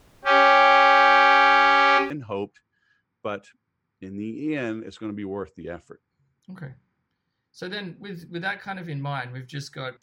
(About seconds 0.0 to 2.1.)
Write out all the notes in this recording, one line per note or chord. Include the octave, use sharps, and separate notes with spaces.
C#4 G4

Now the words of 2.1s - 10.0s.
and hoped, but in the end, it's going to be worth the effort. Okay. So then, with with that kind of in mind, we've just got